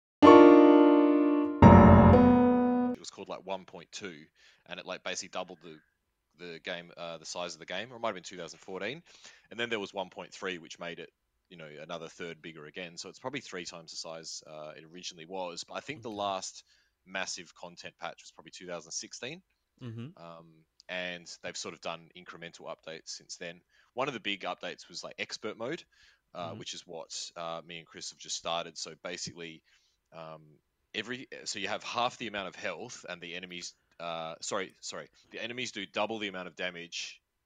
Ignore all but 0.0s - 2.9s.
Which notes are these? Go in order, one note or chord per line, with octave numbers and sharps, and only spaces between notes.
D4 D#4 F4 A#4 C#6
F1 A#1 F#2 A#5
B3